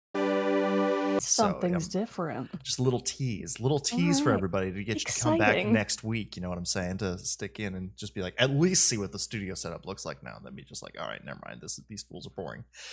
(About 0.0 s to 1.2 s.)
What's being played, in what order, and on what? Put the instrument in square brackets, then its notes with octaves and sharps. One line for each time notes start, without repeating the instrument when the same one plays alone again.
[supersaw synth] G3 D4 G4 B4 D5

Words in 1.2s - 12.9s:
Something's so, yeah, different. just a little tease, little tease for everybody to get you to come back next week. You know what I'm saying? To stick in and just be like, at least see what the studio setup looks like now. And then be just like, all right, never mind. This these fools are boring.